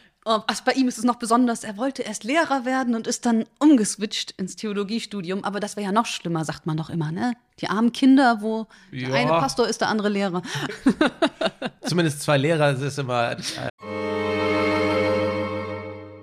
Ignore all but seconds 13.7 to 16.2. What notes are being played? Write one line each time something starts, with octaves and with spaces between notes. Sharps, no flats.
G2 G#3 D#4 A4 C5 C#6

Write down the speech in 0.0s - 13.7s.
was bei ihm ist es noch besonders, er wollte erst Lehrer werden und ist dann umgeswitcht ins Theologiestudium. Aber das wäre ja noch schlimmer, sagt man doch immer. Ne? Die armen Kinder, wo Ja. der eine Pastor ist, der andere Lehrer. Zumindest zwei Lehrer, das ist immer äh,